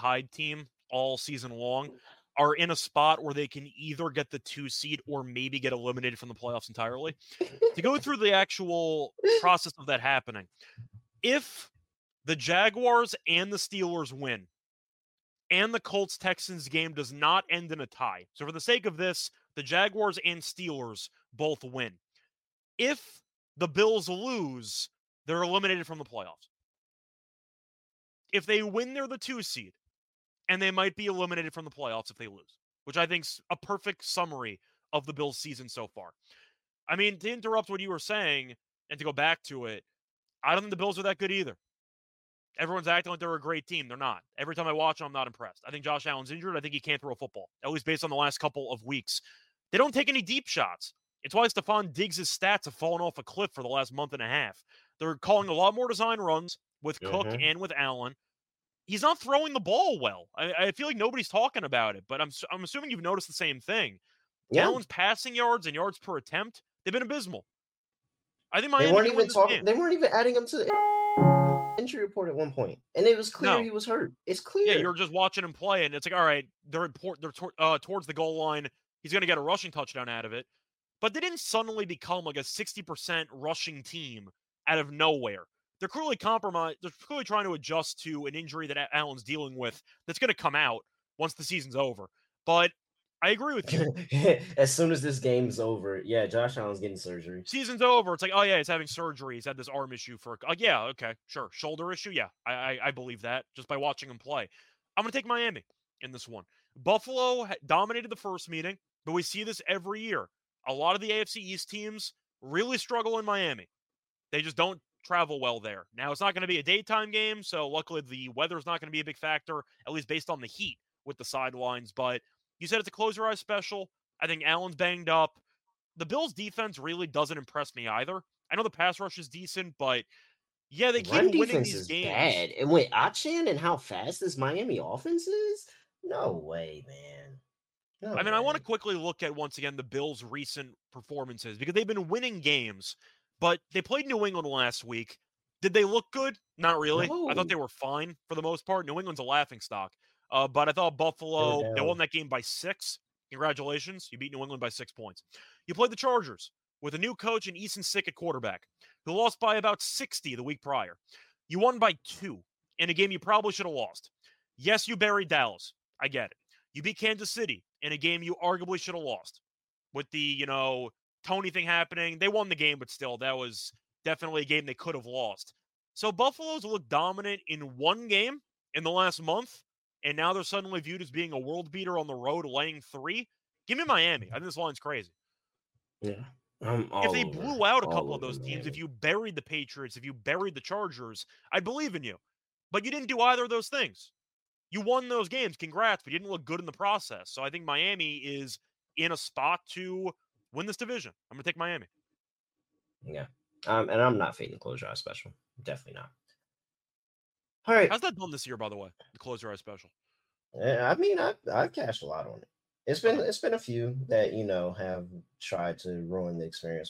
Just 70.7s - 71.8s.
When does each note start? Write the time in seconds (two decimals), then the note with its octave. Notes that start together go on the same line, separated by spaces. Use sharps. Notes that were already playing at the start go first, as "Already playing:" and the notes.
Already playing: G#4
71.17 C#3 F3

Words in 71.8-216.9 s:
injury report at one point, and it was clear No. he was hurt. It's clear. Yeah, you're just watching him play, and it's like, all right, they're port, they're tor- uh, towards the goal line. He's going to get a rushing touchdown out of it, but they didn't suddenly become like a sixty percent rushing team out of nowhere. They're clearly compromised. They're clearly trying to adjust to an injury that Allen's dealing with. That's going to come out once the season's over. But I agree with you. as soon as this game's over, yeah, Josh Allen's getting surgery. Season's over. It's like, oh yeah, he's having surgery. He's had this arm issue for. Like, yeah, okay, sure. Shoulder issue. Yeah, I, I I believe that just by watching him play. I'm gonna take Miami in this one. Buffalo dominated the first meeting, but we see this every year. A lot of the AFC East teams really struggle in Miami. They just don't travel well there. Now it's not going to be a daytime game, so luckily the weather's not going to be a big factor, at least based on the heat with the sidelines. But you said it's a close your eyes special. I think Allen's banged up. The Bills' defense really doesn't impress me either. I know the pass rush is decent, but yeah, they keep Run winning defense these is games. bad, and with Achane and how fast this Miami offense is, no way, man. No I mean, I want to quickly look at once again the Bills' recent performances because they've been winning games, but they played New England last week. Did they look good? Not really. I thought they were fine for the most part. New England's a laughing stock. Uh, but I thought Buffalo, they won that game by six. Congratulations. You beat New England by six points. You played the Chargers with a new coach and Easton Stick at quarterback, who lost by about 60 the week prior. You won by two in a game you probably should have lost. Yes, you buried Dallas. I get it. You beat Kansas City in a game you arguably should have lost. With the, you know, Tony thing happening, they won the game, but still, that was definitely a game they could have lost. So Buffalo's looked dominant in one game in the last month, and now they're suddenly viewed as being a world beater on the road, laying three. Give me Miami. I think this line's crazy. Yeah. If they blew out a couple of those teams, if you buried the Patriots, if you buried the Chargers, I'd believe in you. But you didn't do either of those things. You won those games. Congrats, but you didn't look good in the process. So I think Miami is in a spot to win this division. I'm going to take Miami. Yeah. Um, and I'm not fading eyes special. Definitely not. All right. How's that done this year, by the way? The close your eyes special. Yeah, I mean, I I've cashed a lot on it. It's been it's been a few that you know have tried to ruin the experience